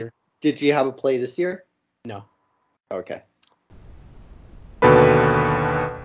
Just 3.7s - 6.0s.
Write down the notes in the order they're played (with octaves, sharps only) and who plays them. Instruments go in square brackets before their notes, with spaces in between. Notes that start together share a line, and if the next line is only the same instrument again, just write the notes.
[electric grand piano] D#2 B2 D3 A4 B4 B5